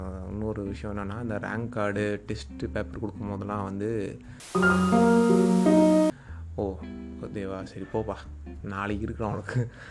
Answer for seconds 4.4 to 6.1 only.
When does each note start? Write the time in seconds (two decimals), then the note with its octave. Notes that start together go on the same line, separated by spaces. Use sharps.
4.55 F#3 D#6
4.62 F6
4.70 D#6
4.92 A#3
5.29 F#3
5.66 D#4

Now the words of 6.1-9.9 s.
ஓ தேவா சரி போப்பா நாளைக்கு இருக்கிறோம் உனக்கு.